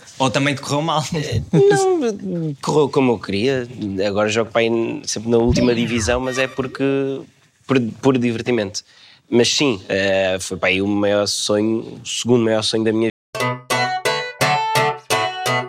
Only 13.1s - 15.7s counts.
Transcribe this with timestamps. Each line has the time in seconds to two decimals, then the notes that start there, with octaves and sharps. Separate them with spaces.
13.35 A3
13.40 B2
13.70 B2 A3 F#4
14.05 D3 A3 B4
14.41 D3 F#3 A3 A4
14.75 D3 F#3 A3
15.10 A2 A3 F#4
15.46 B2 A3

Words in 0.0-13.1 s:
Ou também te correu mal. Não, correu como eu queria. Agora jogo para aí sempre na última divisão, mas é porque por, por divertimento. Mas sim, eh, foi para aí o maior sonho, o segundo maior sonho da minha